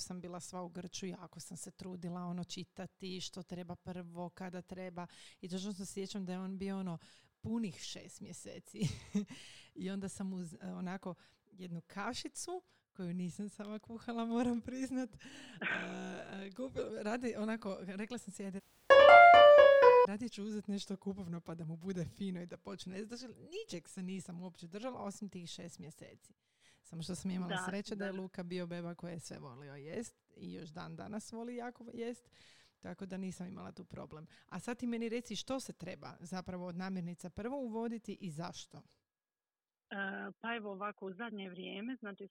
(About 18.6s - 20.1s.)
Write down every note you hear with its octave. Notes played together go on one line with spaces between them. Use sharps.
C#5
D5
F5
D5
C#5
B4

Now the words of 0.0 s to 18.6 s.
sam bila sva u grču, jako sam se trudila ono čitati što treba prvo, kada treba. I točno se sjećam da je on bio ono punih šest mjeseci. I onda sam uz onako jednu kašicu koju nisam sama kuhala, moram priznat. radi, onako, rekla sam se, ajde,